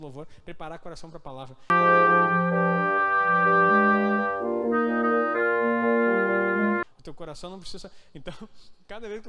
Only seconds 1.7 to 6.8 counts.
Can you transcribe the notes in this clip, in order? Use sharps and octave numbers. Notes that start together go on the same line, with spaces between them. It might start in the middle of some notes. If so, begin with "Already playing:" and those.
Already playing: F3 G4
G#2
F3
F3
G2 G4
G2
G2
F3
G2
G#3
G2
G2
A#3 F4
A#3 F4
D#4
A#2
D#4
A#2
A#2 F4
A#3
A#2
G3
A#2
G#3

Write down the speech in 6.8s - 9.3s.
O teu coração não precisa. Então, cada vez que